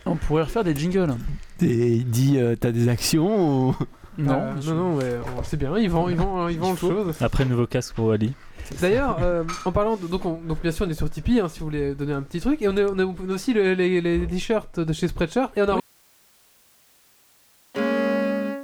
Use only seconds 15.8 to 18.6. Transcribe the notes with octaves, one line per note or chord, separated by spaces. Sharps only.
G#3 A#3 C#4